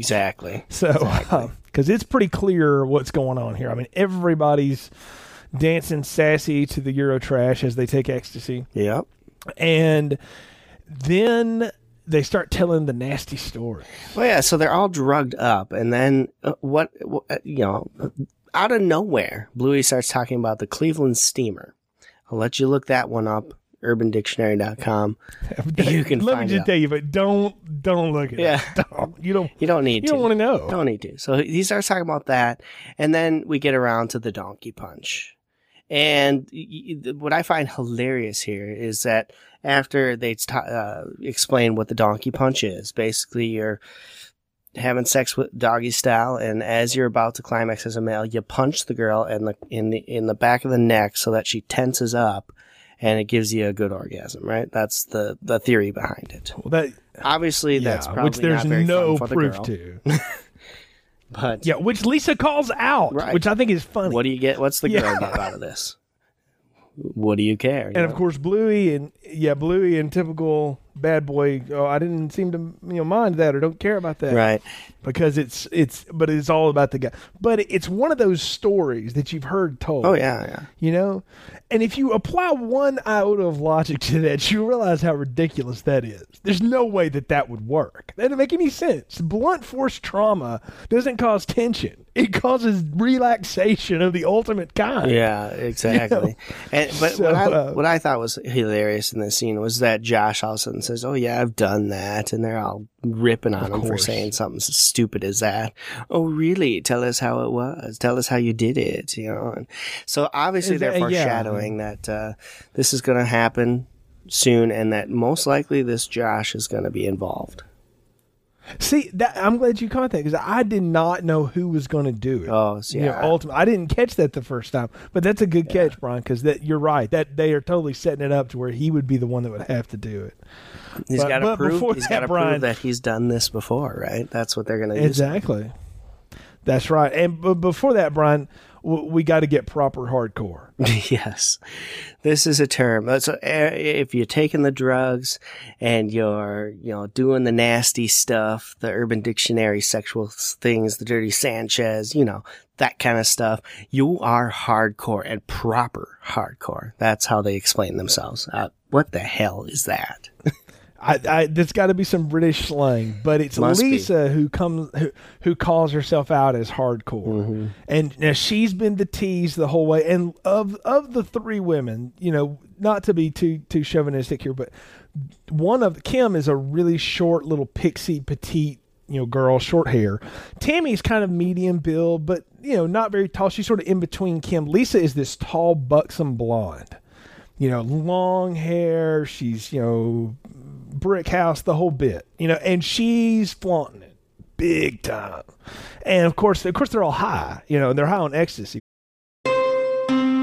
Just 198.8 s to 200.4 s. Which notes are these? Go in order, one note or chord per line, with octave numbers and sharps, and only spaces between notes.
C5
C4